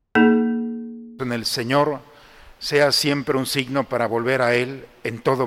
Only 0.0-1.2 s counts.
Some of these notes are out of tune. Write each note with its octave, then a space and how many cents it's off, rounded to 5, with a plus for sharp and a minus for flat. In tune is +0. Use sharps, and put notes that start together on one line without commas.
A#3 +0 D#4 +0 G#4 +45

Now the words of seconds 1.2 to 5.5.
en el Señor sea siempre un signo para volver a Él en todo